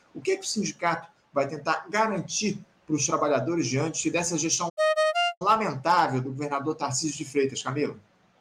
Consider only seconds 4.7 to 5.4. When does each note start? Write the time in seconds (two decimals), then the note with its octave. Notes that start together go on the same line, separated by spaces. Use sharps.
4.78 D#5
4.96 D#5
5.14 F5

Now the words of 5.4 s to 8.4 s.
lamentável do governador Tarcísio de Freitas, Camila?